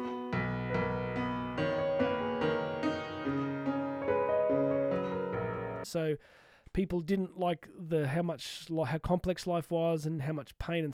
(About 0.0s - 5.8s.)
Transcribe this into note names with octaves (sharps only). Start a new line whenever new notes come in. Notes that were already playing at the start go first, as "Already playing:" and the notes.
Already playing: B3 F#4
B1
B4
B1 A#4
B3
D#3 C#5
C#5
A#3 B4
G#4
D#3 A#4
D#4
C#3
C#4
C#5
G#3 B4
D#5
C#3 C#5
C#5
F#3 B4
A#4
A#1 A#4
A#4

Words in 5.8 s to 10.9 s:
So people didn't like the how much how complex life was and how much pain and